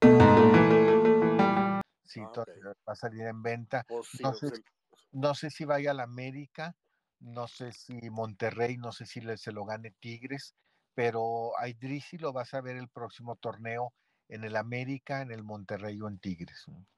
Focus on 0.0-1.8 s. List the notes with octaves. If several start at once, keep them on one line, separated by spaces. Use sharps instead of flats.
B2 A3
G#2
A#2 A3
E3
A3
A3
A3
E3
G3
G3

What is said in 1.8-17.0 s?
Sí, ah, va a salir en venta. no, sé, no, sé, si vaya a la América, no sé si Monterrey, no sé si se lo gane Tigres, pero a Idrisi lo vas a ver el próximo torneo en el América, en el Monterrey o en Tigres.